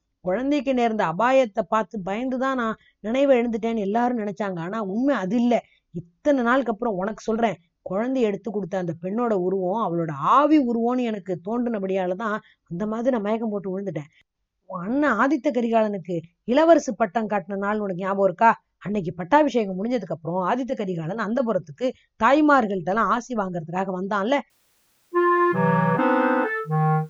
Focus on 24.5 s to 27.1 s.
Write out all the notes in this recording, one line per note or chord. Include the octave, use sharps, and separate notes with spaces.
F4
C3 E3 F#3
B3 C4 D4 D#4 B4 C5
A4
D#3